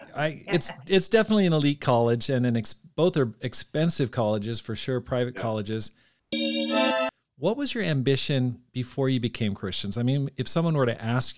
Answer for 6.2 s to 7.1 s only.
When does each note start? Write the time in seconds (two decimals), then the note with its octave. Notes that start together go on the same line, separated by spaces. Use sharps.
6.33 A#3 D#4 C#5
6.74 C4 E5 A5